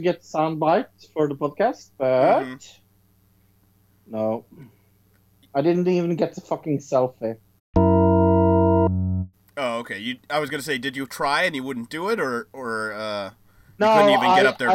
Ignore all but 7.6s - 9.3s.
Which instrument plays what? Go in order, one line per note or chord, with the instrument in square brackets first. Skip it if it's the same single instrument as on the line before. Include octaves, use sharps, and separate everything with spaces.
[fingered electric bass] F#2 [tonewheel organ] E4 A#4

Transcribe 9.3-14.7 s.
Oh, okay. You. I was gonna say, did you try and you wouldn't do it, or or uh, No, couldn't even get up there to